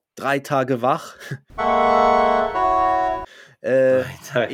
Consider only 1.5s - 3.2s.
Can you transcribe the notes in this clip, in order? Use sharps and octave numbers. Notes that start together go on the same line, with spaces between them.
G#3 A#3 A4 E5 F#5 C#6
E4 F#4 C#5